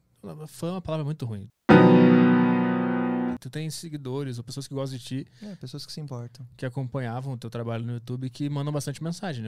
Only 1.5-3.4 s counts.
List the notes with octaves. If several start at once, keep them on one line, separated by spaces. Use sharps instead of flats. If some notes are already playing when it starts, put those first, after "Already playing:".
B2 D#3 F3 F#3 B3